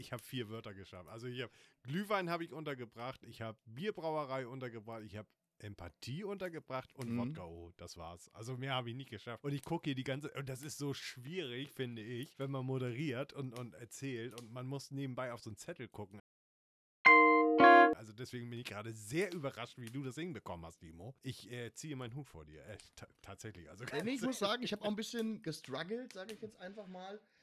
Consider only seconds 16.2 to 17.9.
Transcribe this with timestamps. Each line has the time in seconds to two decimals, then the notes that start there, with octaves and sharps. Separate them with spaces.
17.06 D#4 A#4 F5 C6
17.60 C#4 F4 C#5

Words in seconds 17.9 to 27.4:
Also deswegen bin ich gerade sehr überrascht, wie du das hinbekommen hast, Timo. Ich äh, ziehe meinen Hut vor dir. Äh, ta- tatsächlich. Also Ja, nee, ich muss sagen, ich habe auch ein bisschen gestruggelt, sage ich jetzt einfach mal,